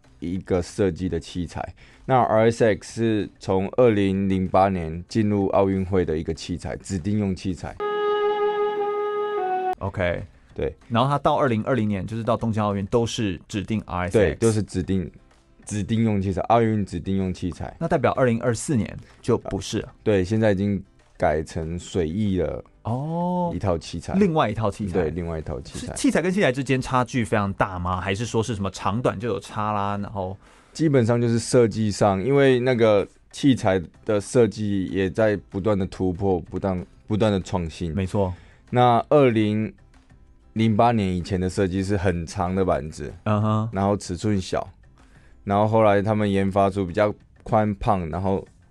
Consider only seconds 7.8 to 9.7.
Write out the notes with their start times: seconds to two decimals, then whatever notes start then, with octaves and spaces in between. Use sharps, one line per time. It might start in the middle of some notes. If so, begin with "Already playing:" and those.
Already playing: G#4
8.80 G#4
9.37 F#4